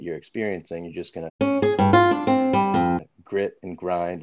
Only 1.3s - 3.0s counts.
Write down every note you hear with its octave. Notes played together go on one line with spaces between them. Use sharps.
C#4
G#4
G2
F4
D4
C4
G3
F2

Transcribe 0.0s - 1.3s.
you're experiencing, you're just going